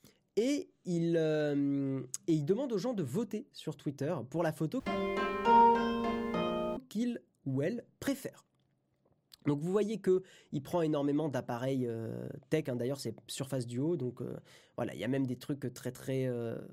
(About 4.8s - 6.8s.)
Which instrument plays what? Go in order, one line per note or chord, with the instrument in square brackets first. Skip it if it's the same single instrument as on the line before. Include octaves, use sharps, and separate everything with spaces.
[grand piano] G3 [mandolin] F4
[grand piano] G#3 [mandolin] C4
[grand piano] A#3 [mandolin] A#4
[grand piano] A#3 [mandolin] C5
[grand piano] G#3 [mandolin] F4
[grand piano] F3 [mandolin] D#5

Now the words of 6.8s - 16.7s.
qu'ils ou elles préfèrent. Donc vous voyez que il prend énormément d'appareils euh, tech. Hein. D'ailleurs, c'est Surface Duo. Donc euh, voilà, il y a même des trucs très très